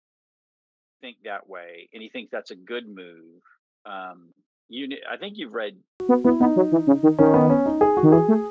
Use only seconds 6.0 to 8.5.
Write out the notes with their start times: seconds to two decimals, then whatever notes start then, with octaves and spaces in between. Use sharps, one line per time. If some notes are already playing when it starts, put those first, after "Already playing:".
Already playing: F#4
6.09 B3
6.24 B3 E4
6.40 B3 D#4
6.56 F#3
6.72 E3
6.87 C#3
7.03 D#3
7.19 D#3 C#4
7.34 B3
7.50 C#4
7.66 D#4
7.81 G#4
7.97 F#4
8.03 D#3
8.12 E3 G#4
8.28 A3